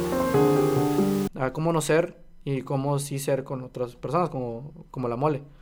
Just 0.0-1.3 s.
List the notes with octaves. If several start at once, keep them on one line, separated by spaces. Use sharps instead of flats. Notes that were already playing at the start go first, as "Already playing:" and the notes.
Already playing: D#2 F3
C4
C5
D3 G#4
G4
D3
G3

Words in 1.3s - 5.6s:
A cómo no ser y cómo sí ser con otras personas, como, como la mole.